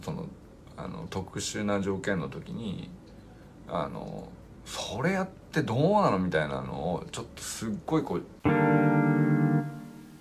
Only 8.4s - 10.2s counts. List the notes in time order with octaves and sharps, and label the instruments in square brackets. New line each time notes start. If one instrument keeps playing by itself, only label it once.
[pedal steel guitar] D3 D#3 G3 A#3 D4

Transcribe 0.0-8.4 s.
そのあの特殊な条件の時にあのそれやってどうなのみたいなのをちょっとすっごいこう